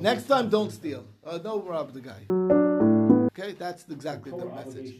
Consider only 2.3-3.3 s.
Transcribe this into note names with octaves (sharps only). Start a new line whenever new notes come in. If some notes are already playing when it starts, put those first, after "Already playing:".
Already playing: F#3
D4
A2
B3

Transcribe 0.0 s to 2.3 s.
Next time, don't steal. Uh, don't rob the guy.